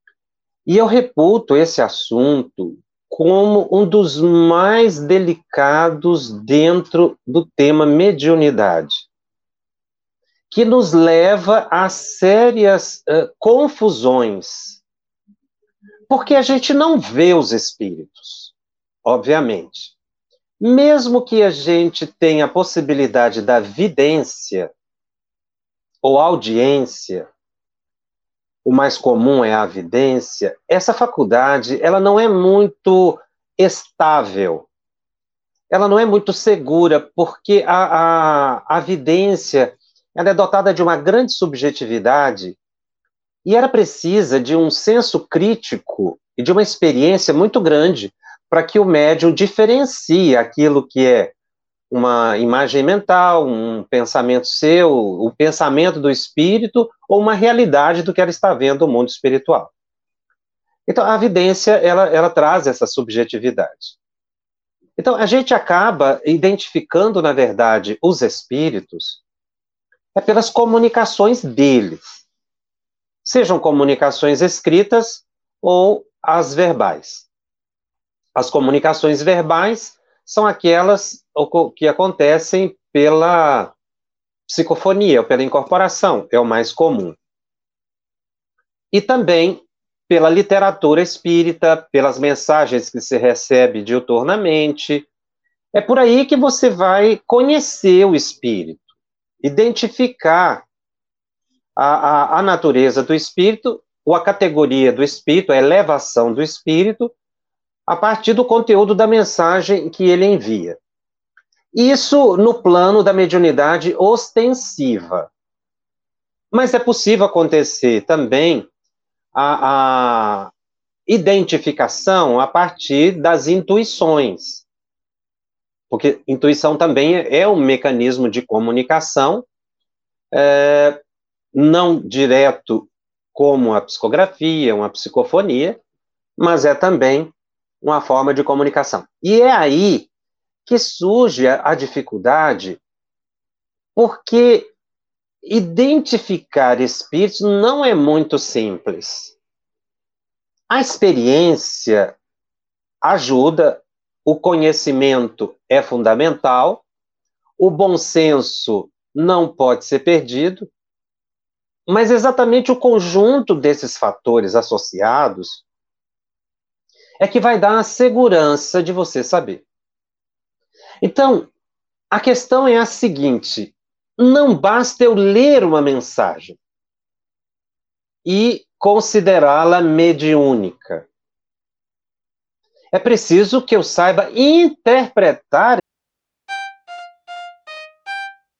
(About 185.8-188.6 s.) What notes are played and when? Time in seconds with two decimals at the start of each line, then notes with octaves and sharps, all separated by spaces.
186.49 G5
186.88 F5
187.28 F5
187.67 D#5
188.07 G5